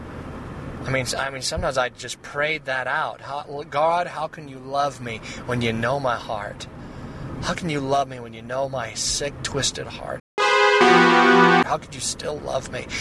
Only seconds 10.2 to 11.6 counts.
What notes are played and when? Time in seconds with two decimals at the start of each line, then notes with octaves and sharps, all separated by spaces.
10.38 G#4 B4 C5
10.81 F3 B3 F#4 G4